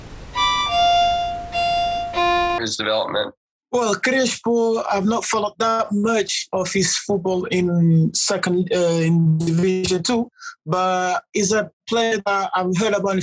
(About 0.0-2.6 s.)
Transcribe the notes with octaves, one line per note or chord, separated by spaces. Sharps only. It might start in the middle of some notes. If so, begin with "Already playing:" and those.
B5 D6
F5
F5
F4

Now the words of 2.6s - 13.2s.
his development? Well, Crespo, I've not followed that much of his football in second uh, in Division Two, but he's a player that I've heard about